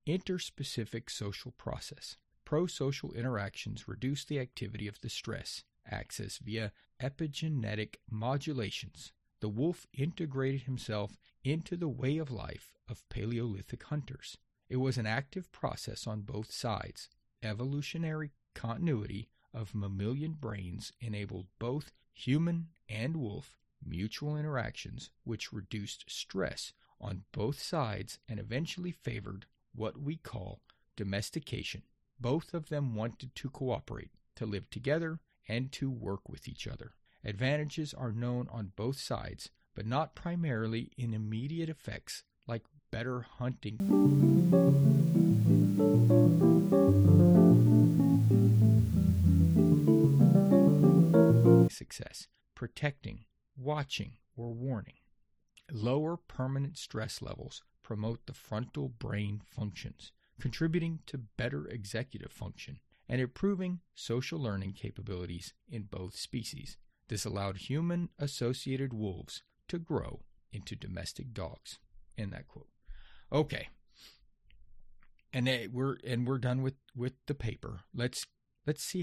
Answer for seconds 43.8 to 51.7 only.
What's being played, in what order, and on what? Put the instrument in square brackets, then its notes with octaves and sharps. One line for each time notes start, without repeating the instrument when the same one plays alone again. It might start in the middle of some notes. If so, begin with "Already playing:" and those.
Already playing: [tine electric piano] G3
A#3 D4 G4
C#3
G3 A#3 E4
F3
C#4 G4 C#5
C#3
E3 A3
E3
G3 A#3 E4
A2
E3 A3 D4 G4
G3
D4 A4 C#5
A#2
G3 D4 F4 C#5
E3
A#3 E4 G4
G3
C#4 G4 C#5
G2
D3 F3
F3
A3 D4 G4
A#2
A3 D4
E3
A#3 C#4
A2
G3 A#3 C#4 G4
A2
E3 A3
E2
E3 G3
F2
E3 G3 C#4
E3
A3 D4 G4
D3
A3 E4 A4
C#3
E3 G3 A#3
G3
C#4 F4 C#5
D3
F3 A#3 C#4 G4
E3
A3 E4 A#4 C#5
A#2
F3 C#4 F4 A#4